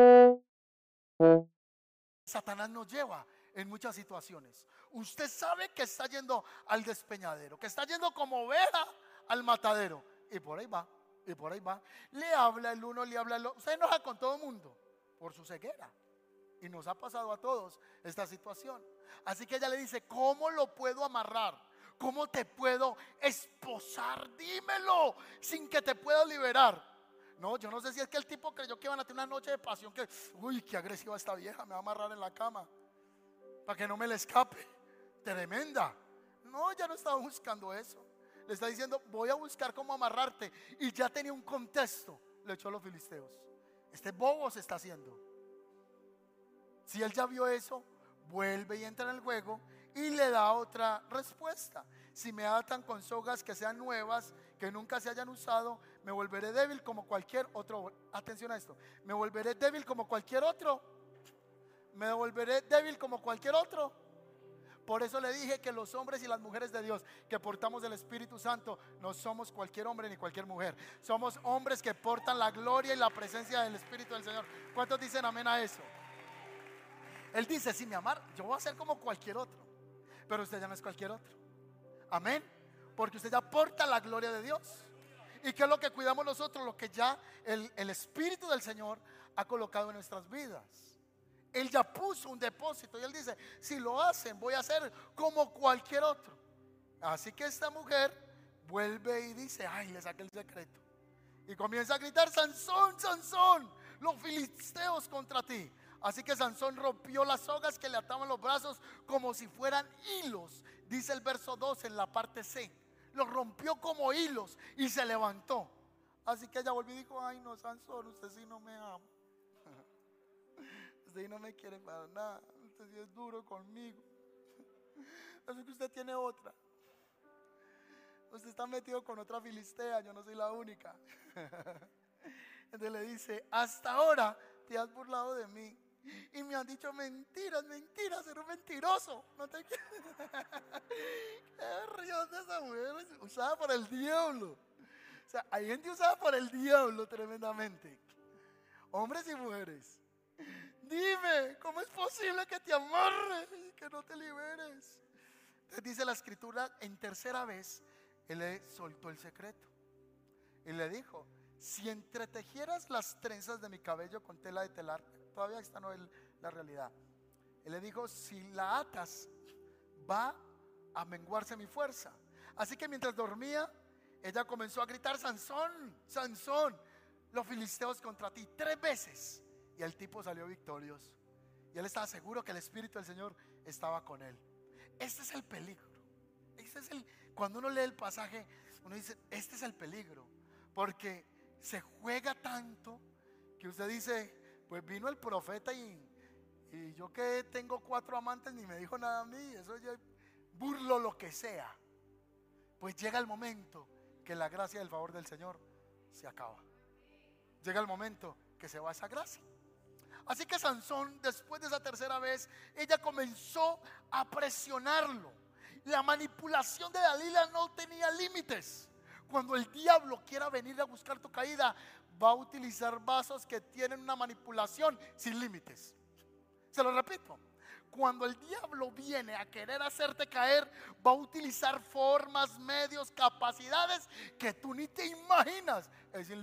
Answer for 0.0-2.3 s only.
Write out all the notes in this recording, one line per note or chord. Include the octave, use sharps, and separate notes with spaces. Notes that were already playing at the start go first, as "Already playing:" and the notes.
Already playing: B3
E3